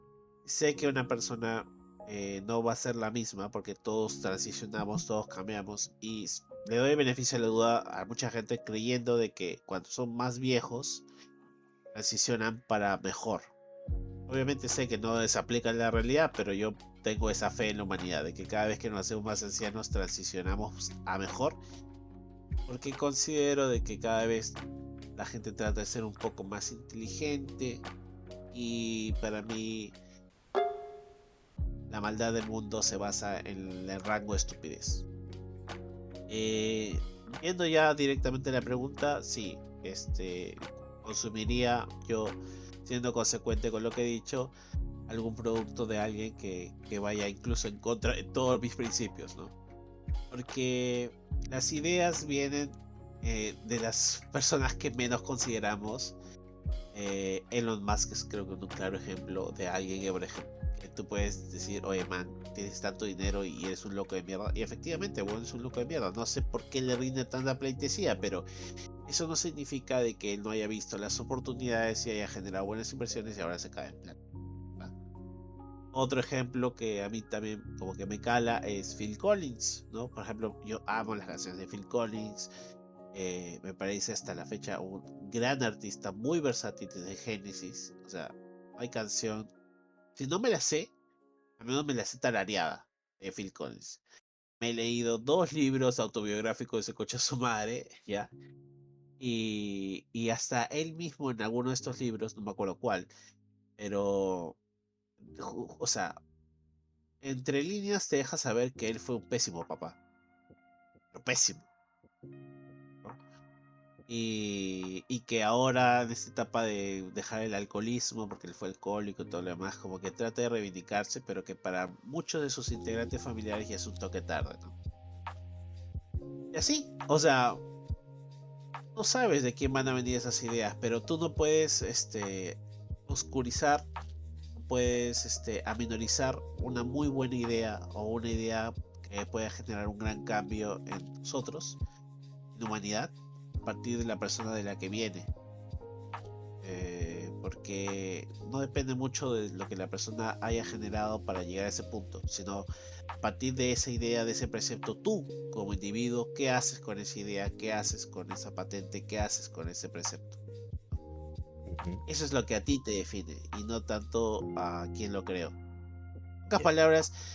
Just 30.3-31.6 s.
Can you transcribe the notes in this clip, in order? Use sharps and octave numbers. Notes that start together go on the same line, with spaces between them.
G4 G#4 F5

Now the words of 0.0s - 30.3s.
sé que una persona eh, no va a ser la misma porque todos transicionamos, todos cambiamos y le doy beneficio a la duda a mucha gente creyendo de que cuando son más viejos transicionan para mejor. Obviamente sé que no se aplica en la realidad, pero yo tengo esa fe en la humanidad de que cada vez que nos hacemos más ancianos transicionamos a mejor porque considero de que cada vez la gente trata de ser un poco más inteligente y para mí